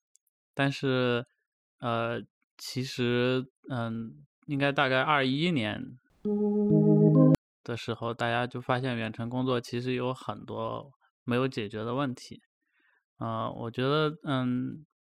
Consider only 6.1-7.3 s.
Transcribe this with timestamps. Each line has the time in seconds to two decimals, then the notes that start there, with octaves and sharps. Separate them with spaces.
6.25 G#3
6.70 D#3
7.15 C4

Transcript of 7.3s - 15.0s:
的时候，大家就发现远程工作其实有很多没有解决的问题。呃，我觉得，嗯，